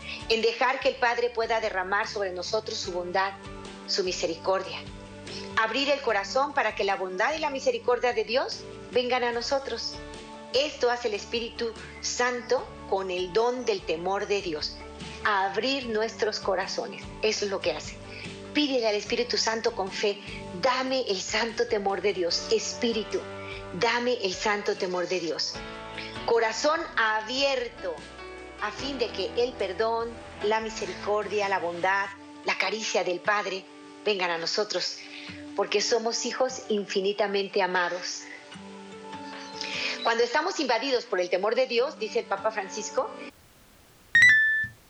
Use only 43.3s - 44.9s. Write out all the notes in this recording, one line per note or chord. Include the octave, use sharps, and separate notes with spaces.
A#6
B6
A6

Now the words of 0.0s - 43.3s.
en dejar que el Padre pueda derramar sobre nosotros su bondad, su misericordia. Abrir el corazón para que la bondad y la misericordia de Dios vengan a nosotros. Esto hace el Espíritu Santo con el don del temor de Dios. abrir nuestros corazones. Eso es lo que hace. Pídele al Espíritu Santo con fe, dame el santo temor de Dios. Espíritu, dame el santo temor de Dios. Corazón abierto a fin de que el perdón, la misericordia, la bondad, la caricia del Padre vengan a nosotros, porque somos hijos infinitamente amados. Cuando estamos invadidos por el temor de Dios, dice el Papa Francisco,